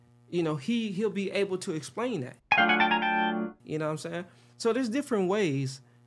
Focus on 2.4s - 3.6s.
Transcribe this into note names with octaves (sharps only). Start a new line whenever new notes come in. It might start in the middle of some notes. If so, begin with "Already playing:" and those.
G#5
F#3 A3 D4 F4 F5 G5
F#5 G#5
G5 A5
G#5 A#5
G5 A5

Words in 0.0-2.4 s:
you know, he he'll be able to explain that.